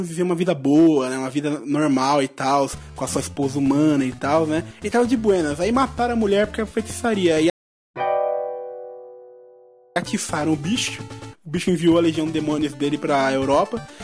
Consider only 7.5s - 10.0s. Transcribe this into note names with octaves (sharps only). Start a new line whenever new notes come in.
F#4 B4 D5 D#5 F#5 G5